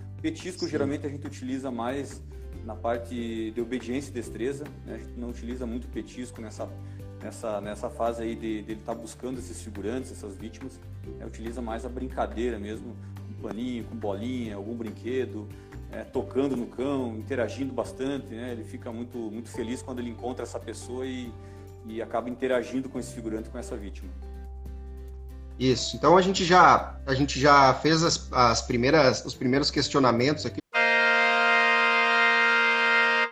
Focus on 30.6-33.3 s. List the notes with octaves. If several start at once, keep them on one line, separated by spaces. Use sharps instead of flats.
A#3 C5 D#5 F5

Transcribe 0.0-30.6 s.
Petisco Sim. geralmente a gente utiliza mais na parte de obediência e destreza, né? a gente não utiliza muito petisco nessa nessa, nessa fase aí de, de ele estar tá buscando esses figurantes, essas vítimas, é, utiliza mais a brincadeira mesmo, com paninho, com bolinha, algum brinquedo, é, tocando no cão, interagindo bastante, né? Ele fica muito, muito feliz quando ele encontra essa pessoa e, e acaba interagindo com esse figurante, com essa vítima. Isso. Então a gente já a gente já fez as, as primeiras os primeiros questionamentos aqui